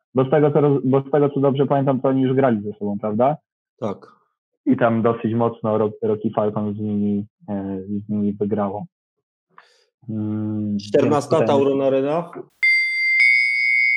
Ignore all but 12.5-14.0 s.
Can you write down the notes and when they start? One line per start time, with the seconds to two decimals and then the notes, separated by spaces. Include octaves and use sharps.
12.63 C7
13.20 C#7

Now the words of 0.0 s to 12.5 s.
bo z tego co, bo z tego co dobrze pamiętam, to oni już grali ze sobą, prawda? Tak. I tam dosyć mocno Ro- Rocky Falcon z nimi, e, z nimi wygrało. Mm, 14 więc tutaj- Tauron Arena,